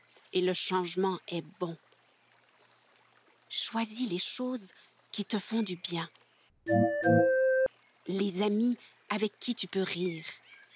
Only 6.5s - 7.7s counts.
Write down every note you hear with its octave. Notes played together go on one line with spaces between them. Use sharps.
A2 G3 A#3 D5
A2 E3 A#3 C5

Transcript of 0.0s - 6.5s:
et le changement est bon. Choisis les choses qui te font du bien,